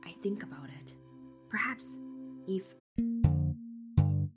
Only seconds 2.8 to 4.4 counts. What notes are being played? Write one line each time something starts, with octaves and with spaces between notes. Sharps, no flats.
A#3
F2 D3
G2 D3